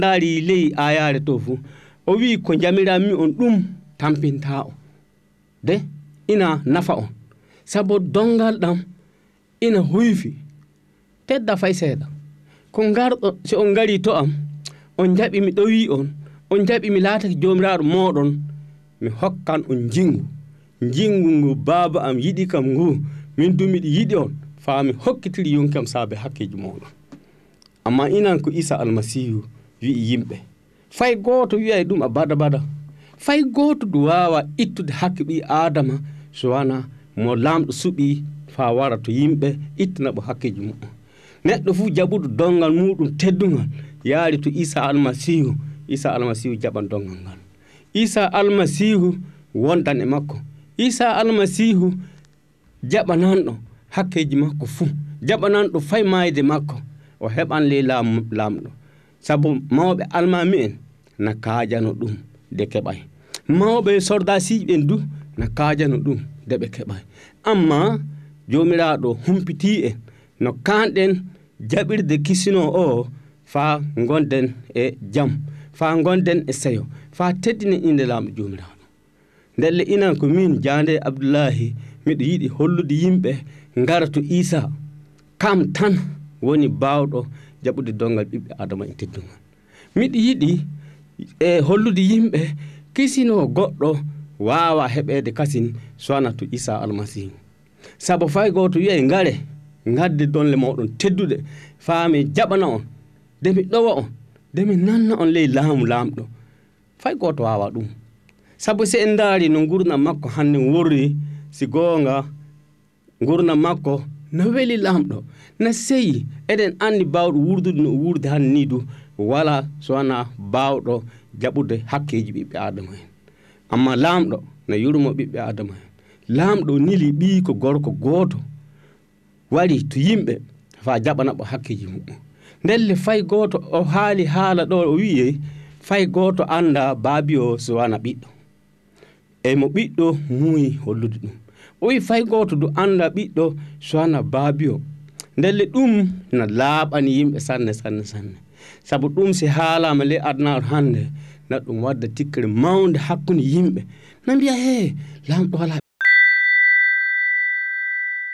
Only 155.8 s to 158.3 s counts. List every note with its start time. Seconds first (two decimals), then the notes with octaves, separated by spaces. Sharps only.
156.01 G6 B6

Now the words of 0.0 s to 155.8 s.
ndaari ley ayaare to fuu o wi ko jamirammi on ɗum tampinta o. De ina nafa on sabu dongal ɗam ina huyfi tedda fay seeɗa ko garɗo si on ngari to am on jaɓi mi ɗowi on on jaɓi mi laatake jomiraɗo moɗon mi hokkan on jingu. Jingu ngu baba am yiɗi kam ngu min dumiɗi yiɗi on faa mi hokkitiri yonkam saabe hakkeji moɗon. Amma inan ko isa almasihu wi'i yimɓe. Fay goto wiya ɗum a bada bada fay goto du wawa ittude hakke ɓi adama so wana mo lamɗo suɓi fa wara to yimɓe ittanaɓo hakkeji muɗum. Neɗɗo fuu jaɓuɗo dongal muɗum teddugal yaari to isa almasihu isa almasihu jaɓan dongal ngal. Isa almasihu wondan e makko. Isa almasihu jaɓananɗo hakkeji makko fuu jaɓananɗo fay mayde makko. O heɓan ley lamɗo. Saabu mawɓe almami en na kajano ɗum de keɓay. Mawɓe sordasiji ɓen du no kaajano ɗum de ɓe keɓay. Amma jomiraɗo humpiti en no kanɗen jaɓirde kisino o faa gonden e jam faa gonden e seyo faa teddine inde laamu jomiraɗo ndelle inan ko min jande abdoullahi miɗo yiɗi hollude yimɓe ngara to isa kam tan woni bawɗo jaɓude dongal ɓiɓɓe adama e teddugal miɗo yiɗi e hollude yimɓe kisino goɗɗo wawa heɓede kasin sonatu isa almasihu. Saabu fay goto wiya ngare gadde donle moɗon tedduɗe faami jaɓana on nde mi ɗowa on nde mi nanna on ley laamu laamɗo. Fay goto wawa ɗum. Saabu se en daari no gurdam makko hannde worri si goonga gurdam makko no weli laamɗo. No seyi eɗen anndi bawɗo wurdude no wurde han ni du wala so bawɗo jaɓude hakkeji ɓiɓɓe adama en. amma laamɗo no yurmo ɓiɓɓe adama en laamɗo nili ɓii ko gorko gooto wari to yimɓe fa jaɓanaɓo hakkeji muɗum. Ndelle fay gooto o haali haala ɗo o wiye fay gooto annda baabi o so wana ɓiɗɗo. Eyi mo ɓiɗɗo muuyi hollude ɗum. O wi fay gooto du annda ɓiɗɗo so wana baabi o. Ndelle ɗum no laaɓani yimɓe sanne sanne sanne. Sabu ɗum si haalama ley adunaaru hannde nat ɗum wadda tikkere mawde hakkude yimɓe. Na mbiya he lamɗo wala